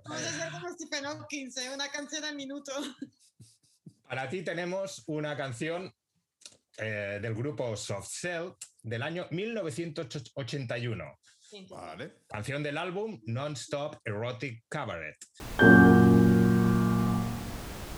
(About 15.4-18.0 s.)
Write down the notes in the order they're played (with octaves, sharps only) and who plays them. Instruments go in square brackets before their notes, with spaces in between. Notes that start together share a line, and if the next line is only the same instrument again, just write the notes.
[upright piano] F#2 A#2 F#4 G6